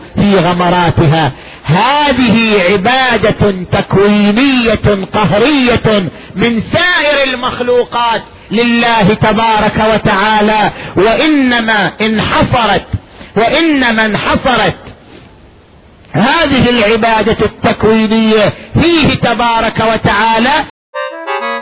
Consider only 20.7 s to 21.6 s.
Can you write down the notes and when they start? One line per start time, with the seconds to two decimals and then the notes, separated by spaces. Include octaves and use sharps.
20.95 C5 D5 A#5
21.12 E4
21.27 G4 G#4 C#5 A5 B5 F6
21.41 A#3 C#5 B5 D#6